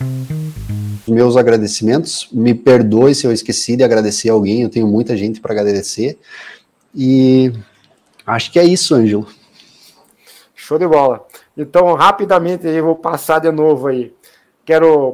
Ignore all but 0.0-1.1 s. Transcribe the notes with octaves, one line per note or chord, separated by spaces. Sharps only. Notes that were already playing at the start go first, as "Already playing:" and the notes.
C3
D#3
G#1
G#2